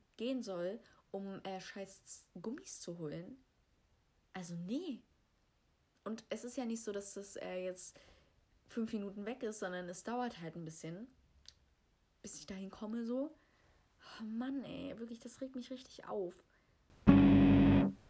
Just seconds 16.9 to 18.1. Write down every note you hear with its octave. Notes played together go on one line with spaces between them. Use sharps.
G1 G#2 G3 C#4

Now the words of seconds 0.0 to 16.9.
gehen soll, um äh, scheiß Gummis zu holen, also nee. Und es ist ja nicht so, dass das äh, jetzt fünf Minuten weg ist, sondern es dauert halt ein bisschen, bis ich dahin komme so. Oh Mann, ey, wirklich, das regt mich richtig auf.